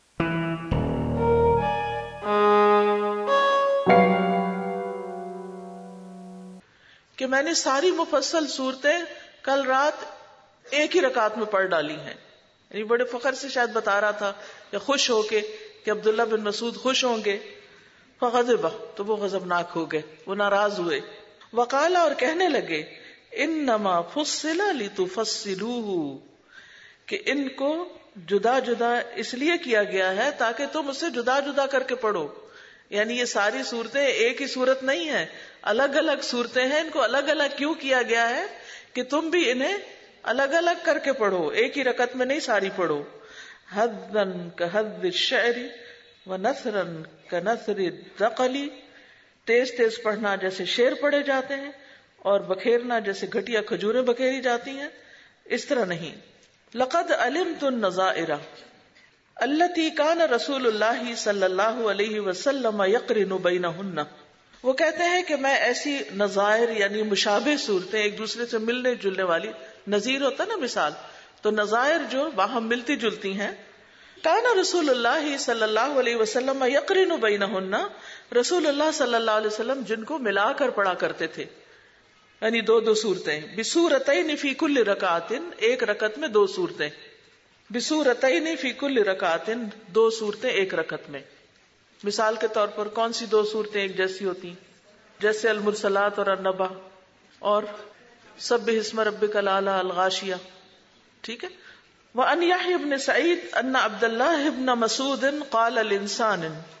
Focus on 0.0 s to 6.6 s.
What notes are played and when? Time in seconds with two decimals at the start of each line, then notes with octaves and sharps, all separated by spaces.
0.20 E3
0.71 D#1
1.17 A#4
1.59 D5 G#5
2.24 G#3
3.28 C#5
3.86 F#3 G3 G4 B4 F5 C7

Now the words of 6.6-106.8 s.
کہ میں نے ساری مفصل صورتیں کل رات ایک ہی رکعت میں پڑھ ڈالی ہیں۔ یعنی بڑے فخر سے شاید بتا رہا تھا یا خوش ہو کے کہ عبداللہ بن مسعود خوش ہوں گے۔ فغضب، تو وہ غضبناک ہو گئے، وہ ناراض ہوئے۔ وکالا اور کہنے لگے ان نما فصلا لی کہ ان کو جدا جدا اس لیے کیا گیا ہے تاکہ تم اسے جدا جدا کر کے پڑھو۔ یعنی یہ ساری صورتیں ایک ہی صورت نہیں ہے الگ الگ صورتیں ہیں۔ ان کو الگ الگ کیوں کیا گیا ہے؟ کہ تم بھی انہیں الگ الگ کر کے پڑھو۔ ایک ہی رکت میں نہیں ساری پڑھو۔ حدن کا حد شعری و نثرن کا نثر دقلی تیز تیز پڑھنا جیسے شیر پڑھے جاتے ہیں اور بکھیرنا جیسے گھٹیا کھجورے بکھیری جاتی ہیں۔ اس طرح نہیں۔ لقد علم تن نظائرہ اللہ کان رسول اللہ صلی اللہ علیہ وسلم یقرن بینہن. وہ کہتے ہیں کہ میں ایسی نظائر یعنی مشابہ صورتیں ایک دوسرے سے ملنے جلنے والی نظیر ہوتا نا مثال، تو نظائر جو وہاں ملتی جلتی ہیں. کانا رسول اللہ صلی اللہ علیہ وسلم یقرین بین رسول اللہ صلی اللہ علیہ وسلم جن کو ملا کر پڑا کرتے تھے. یعنی دو دو صورتیں بسورت فی کل رکاتن ایک رکت میں دو صورتیں۔ بسورت فی کل رکاتن دو صورتیں ایک رکت میں۔ مثال کے طور پر کون سی دو صورتیں ایک جیسی ہوتی جیسے المرسلات اور النبا۔ اور سب حسم رب کلالا الغاشیا ٹھیک ہے؟ وہ ان ابن سعید ان عبد اللہ ابن مسعود قال الانسان